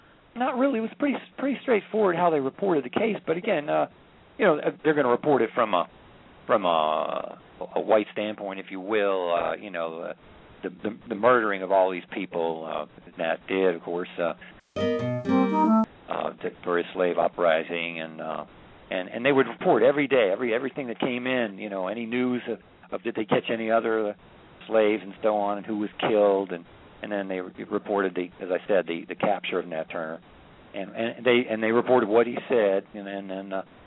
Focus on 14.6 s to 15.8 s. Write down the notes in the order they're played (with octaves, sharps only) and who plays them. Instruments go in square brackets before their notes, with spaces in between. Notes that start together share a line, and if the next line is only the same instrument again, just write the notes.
[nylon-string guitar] B3 A#4 D#5
B2
[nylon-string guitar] G3 A#3 [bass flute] C4
[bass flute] D#4
A3